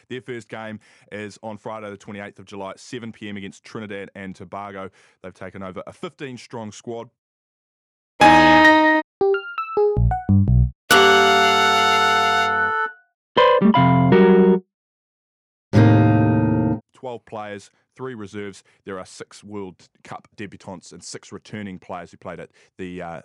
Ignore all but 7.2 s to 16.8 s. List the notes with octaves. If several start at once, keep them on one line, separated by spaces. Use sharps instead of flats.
E2 D#4 G#5
A#6
G4
F6
E6
G#4
A#1
F#5
G2
B1
G2 A#3 A4 F5 F#5 F#6
B4 C5 D5 B5 C6
G3 A3
F2 C3 F5 B5
F#3 G3 F#4 A#4
D#2 A2 C3 A#3 D#4